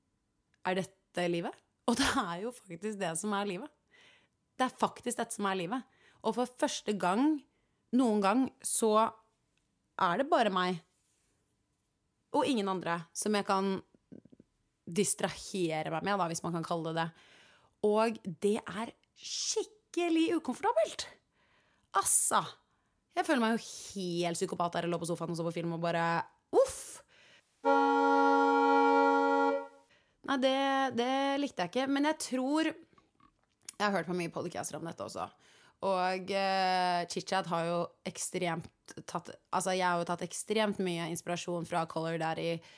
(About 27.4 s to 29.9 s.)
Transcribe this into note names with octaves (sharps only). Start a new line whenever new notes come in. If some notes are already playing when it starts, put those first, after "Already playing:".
C#4 A#4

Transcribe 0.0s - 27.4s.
er dette livet? Og det er jo faktisk det som er livet. Det er faktisk dette som er livet. Og for første gang noen gang så er det bare meg og ingen andre som jeg kan distrahere meg med, da, hvis man kan kalle det det. Og det er skikkelig ukomfortabelt. Altså. Jeg føler meg jo helt psykopat der jeg lå på sofaen og så på film og bare Uff!